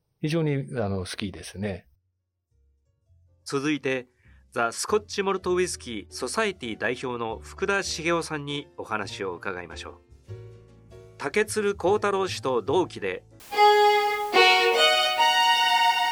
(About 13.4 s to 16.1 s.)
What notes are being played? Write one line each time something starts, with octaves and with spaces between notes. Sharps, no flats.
G#4
F#4 A#4
D#5 F#5
F#5 A#5